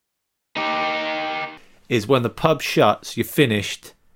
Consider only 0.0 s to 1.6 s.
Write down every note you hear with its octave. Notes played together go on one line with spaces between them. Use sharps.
D#4 G4